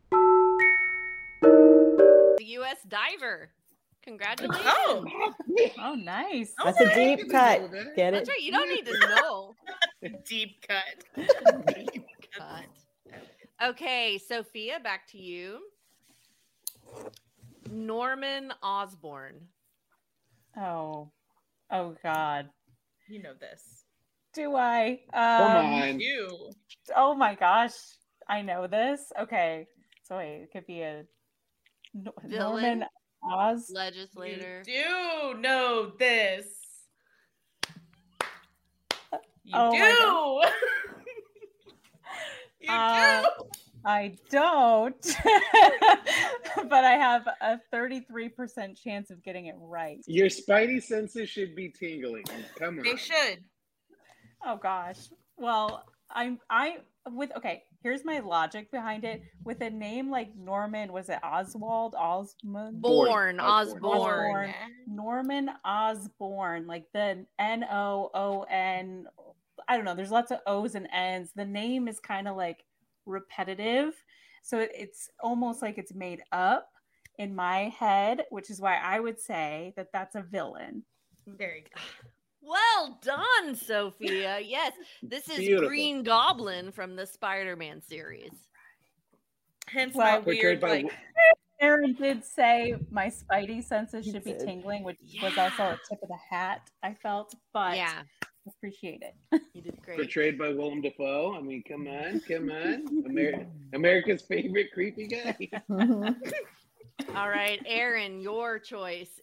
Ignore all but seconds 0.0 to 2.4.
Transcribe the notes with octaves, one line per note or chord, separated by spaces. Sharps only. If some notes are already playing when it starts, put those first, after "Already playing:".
F#4 A5 E6
A#6 C#7
D#4 E4 A#4 C#5 D#5
G4 A#4 C#5 D5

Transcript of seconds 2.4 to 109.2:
a U.S. diver. Congratulations. Oh, Oh, nice. Oh, That's a deep cut. Get That's it? right. You don't need to know. deep cut. Deep Cut. Okay, Sophia, back to you. Norman Osborn. Oh, oh God. You know this. Do I? Come Um, on. You. Oh my gosh, I know this. Okay, so wait, it could be a Nor- Villain? Norman Oz. Legislator. You do know this. You Oh do. you Uh, do. I don't, but I have a 33% chance of getting it right. Your spidey senses should be tingling. Come on. They should. Oh gosh. Well, I'm I with okay. Here's my logic behind it. With a name like Norman, was it Oswald Osmond? Born. Osborn. Osborn. Osborn. Norman Osborn, like the N O O N. I don't know. There's lots of O's and N's. The name is kind of like repetitive. So it's almost like it's made up in my head, which is why I would say that that's a villain. There you go. Well done, Sophia. Yes, this is Beautiful. Green Goblin from the Spider-Man series. Hence Well- my weird by like Aaron did say my spidey senses should be tingling, which was also a tip of the hat, I felt, but yeah, appreciate it. you did great. portrayed by Willem Dafoe. I mean, come on, come on. Amer- America's favorite creepy guy. All right, Aaron, your choice